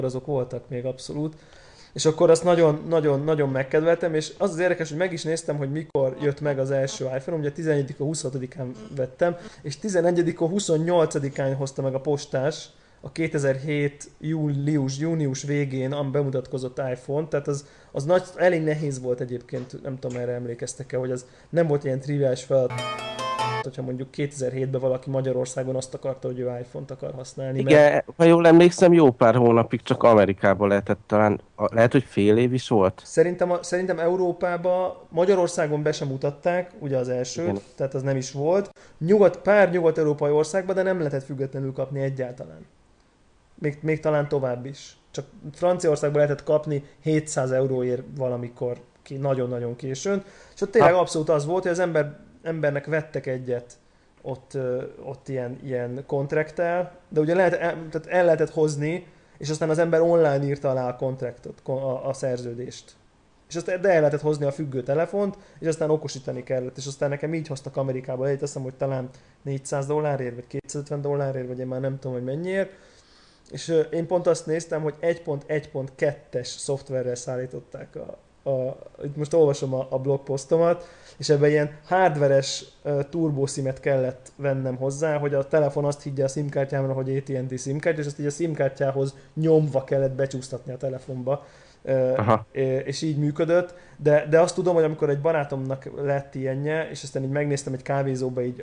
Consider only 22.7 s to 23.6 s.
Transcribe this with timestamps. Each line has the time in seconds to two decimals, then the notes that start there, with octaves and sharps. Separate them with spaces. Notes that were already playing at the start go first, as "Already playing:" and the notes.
Already playing: B2 A3
22.78 D#5
22.99 E5
23.19 C5
23.39 B2 A3 A4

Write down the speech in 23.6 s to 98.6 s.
hogyha mondjuk 2007-ben valaki Magyarországon azt akarta, hogy ő iPhone-t akar használni. Igen, mert... ha jól emlékszem, jó pár hónapig csak Amerikában lehetett talán, lehet, hogy fél év is volt? Szerintem, a, szerintem Európában, Magyarországon be sem mutatták, ugye az Igen. tehát az nem is volt. Nyugat, pár nyugat-európai országban, de nem lehetett függetlenül kapni egyáltalán még, még talán tovább is. Csak Franciaországban lehetett kapni 700 euróért valamikor ki, nagyon-nagyon későn, és ott tényleg abszolút az volt, hogy az ember, embernek vettek egyet ott, ott ilyen, ilyen kontrakttel, de ugye lehet, tehát el lehetett hozni, és aztán az ember online írta alá a kontraktot, a, a szerződést. És aztán de el lehetett hozni a függő telefont, és aztán okosítani kellett, és aztán nekem így hoztak Amerikába egy, azt hiszem, hogy talán 400 dollárért, vagy 250 dollárért, vagy én már nem tudom, hogy mennyiért, és én pont azt néztem, hogy 1.1.2-es szoftverrel szállították a, a, itt most olvasom a, a blogposztomat, és ebben ilyen hardveres uh, turbószimet kellett vennem hozzá, hogy a telefon azt higgye a SIM-kártyámra, hogy AT&T SIM-kártya, és ezt így a SIM-kártyához nyomva kellett becsúsztatni a telefonba. Aha. és így működött, de, de azt tudom, hogy amikor egy barátomnak lett ilyenje, és aztán így megnéztem egy kávézóba így